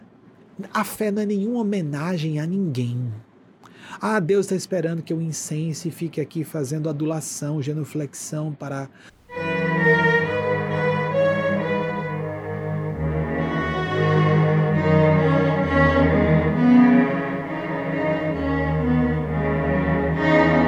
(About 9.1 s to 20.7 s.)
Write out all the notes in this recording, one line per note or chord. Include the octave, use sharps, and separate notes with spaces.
F#2 E3 B4
A#4
G#2 D#3 B4
B4
G#2 E3 C#5
B4
G#2 D#3
D#2 C#3 E3
F#4
G#2 D#3
F#2 D#3 D#4
C#4
E2 D#3 C#4
G#3
F#2 C#3 E3 B3
C#4
F#2 C#3 E3 D#4
D#4
D#2 D#3 C#4
B3
D#2 C#3 E3 G#3
F#3
E2 C#3 E3 D#4